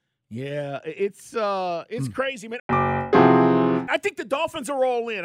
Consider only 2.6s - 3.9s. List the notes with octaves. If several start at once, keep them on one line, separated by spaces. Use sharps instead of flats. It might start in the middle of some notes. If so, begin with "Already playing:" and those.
F#1 D6
C3 E3 F3 C4 F#4 G#4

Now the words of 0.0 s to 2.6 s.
Yeah, it's uh, it's crazy, man.